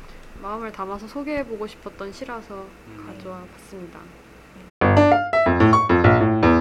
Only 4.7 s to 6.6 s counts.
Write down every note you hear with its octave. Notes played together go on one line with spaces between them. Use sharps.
G1
D4
F5
E5
F2
A2
C#6
F2
A#1
A2
E2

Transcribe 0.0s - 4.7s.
마음을 담아서 소개해보고 싶었던 시라서 음. 가져와 봤습니다.